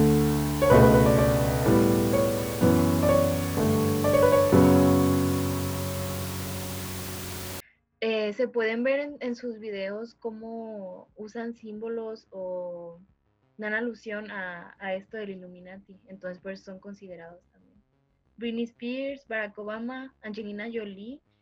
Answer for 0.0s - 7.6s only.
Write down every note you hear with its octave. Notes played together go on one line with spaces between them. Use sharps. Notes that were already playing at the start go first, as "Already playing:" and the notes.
Already playing: D2 D3 A3
C#5
C#2 B2 A3 B4
B4
B4
D5
D5
A2 G3 B3
C#5
F#2 E3 B3
D5
C#5
G2 D3 A3
D5
C#5
B4
C#5
F#2 C#3 F#3 B3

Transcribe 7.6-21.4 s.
Eh, se pueden ver en, sus videos cómo usan símbolos o dan alusión a, a esto del Illuminati, entonces pues son considerados Britney Spears, Barack Obama, Angelina Jolie,